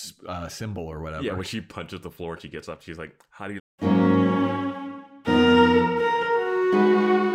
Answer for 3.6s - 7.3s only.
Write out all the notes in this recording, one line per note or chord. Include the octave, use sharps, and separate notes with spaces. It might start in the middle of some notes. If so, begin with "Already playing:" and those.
G#2 F#3 A#3 C#4 D#4
F2 F3 B3 D#4 A#4
A#4
F#4
G#3 D#4 G#4 B4